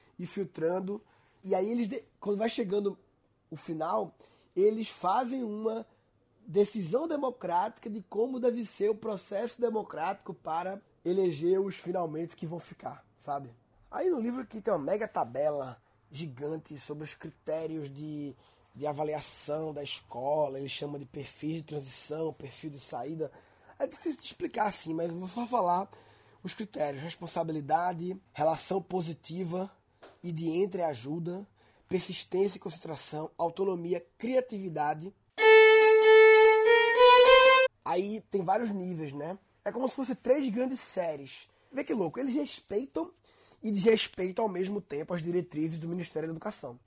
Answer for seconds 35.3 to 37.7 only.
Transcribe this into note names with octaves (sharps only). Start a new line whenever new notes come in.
A4
A4
A#4
B4
C5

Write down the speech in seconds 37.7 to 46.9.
Aí tem vários níveis, né? É como se fosse três grandes séries. Vê que louco, eles respeitam e desrespeitam ao mesmo tempo as diretrizes do Ministério da Educação.